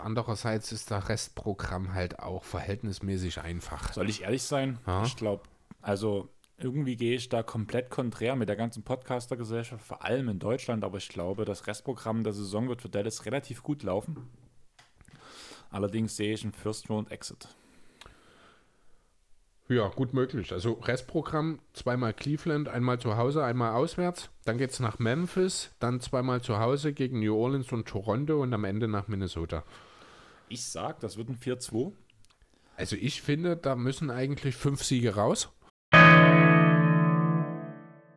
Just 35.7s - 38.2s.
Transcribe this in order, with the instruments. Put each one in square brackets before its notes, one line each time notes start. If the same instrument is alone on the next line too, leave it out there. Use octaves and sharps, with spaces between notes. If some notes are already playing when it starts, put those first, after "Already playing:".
[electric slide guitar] D3 E3 A3 C#5 D#5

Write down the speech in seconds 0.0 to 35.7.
Andererseits ist das Restprogramm halt auch verhältnismäßig einfach. Soll ich ehrlich sein? Ja. Ich glaube, also irgendwie gehe ich da komplett konträr mit der ganzen Podcaster-Gesellschaft, vor allem in Deutschland, aber ich glaube, das Restprogramm der Saison wird für Dallas relativ gut laufen. Allerdings sehe ich einen First-Round-Exit. Ja, gut möglich. Also Restprogramm, zweimal Cleveland, einmal zu Hause, einmal auswärts. Dann geht es nach Memphis, dann zweimal zu Hause gegen New Orleans und Toronto und am Ende nach Minnesota. Ich sag, das wird ein 4-2. Also ich finde, da müssen eigentlich fünf Siege raus.